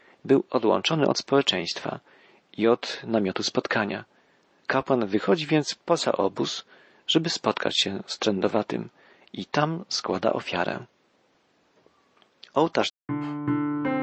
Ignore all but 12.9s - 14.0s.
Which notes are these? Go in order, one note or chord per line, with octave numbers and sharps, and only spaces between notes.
D3
D3
C4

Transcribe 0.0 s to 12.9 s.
był odłączony od społeczeństwa i od namiotu spotkania. Kapłan wychodzi więc poza obóz, żeby spotkać się z trędowatym i tam składa ofiarę. Ołtarz